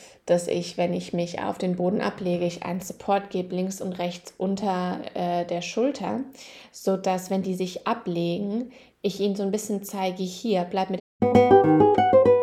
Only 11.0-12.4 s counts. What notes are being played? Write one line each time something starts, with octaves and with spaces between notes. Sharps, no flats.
B3
B3
G4
D#3
G#4
F#5
C5
B4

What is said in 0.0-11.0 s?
dass ich, wenn ich mich auf den Boden ablege, ich einen Support gebe links und rechts unter äh, der Schulter, so dass wenn die sich ablegen, ich ihnen so ein bisschen zeige, hier bleib mit